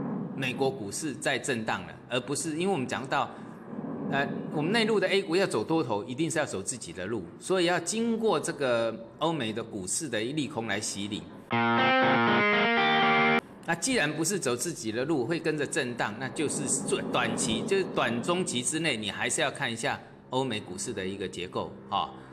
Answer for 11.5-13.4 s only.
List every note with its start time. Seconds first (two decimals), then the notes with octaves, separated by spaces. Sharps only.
11.52 A#2
11.78 C4
12.02 A#2
12.27 G#3
12.53 A#3
12.77 G4
13.02 A#3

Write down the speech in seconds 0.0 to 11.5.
美国股市在震荡了，而不是因为我们讲到。呃，我们内陆的 A 股要走多头，一定是要走自己的路，所以要经过这个欧美的股市的一利空来洗礼。